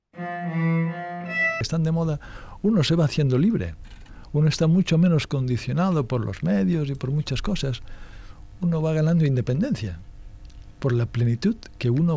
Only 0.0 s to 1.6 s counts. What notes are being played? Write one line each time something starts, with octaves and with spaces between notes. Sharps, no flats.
F3
E3
F3
E5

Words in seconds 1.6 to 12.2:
están de moda, uno se va haciendo libre. Uno está mucho menos condicionado por los medios y por muchas cosas. Uno va ganando independencia por la plenitud que uno